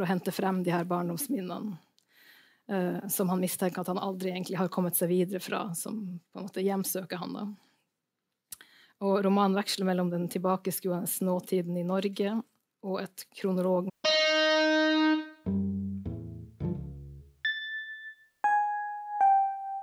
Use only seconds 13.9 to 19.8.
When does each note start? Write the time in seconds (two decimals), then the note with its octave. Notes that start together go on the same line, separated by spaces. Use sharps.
14.05 D#4
15.46 F#2 G3
16.05 E2 A2
16.60 C#2 G2 D3 F3
16.75 C#2
17.45 A6
18.44 G#5
19.21 G5